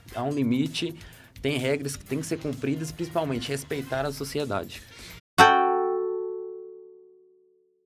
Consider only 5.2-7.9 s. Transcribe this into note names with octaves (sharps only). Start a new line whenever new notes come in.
F#4 A4 G5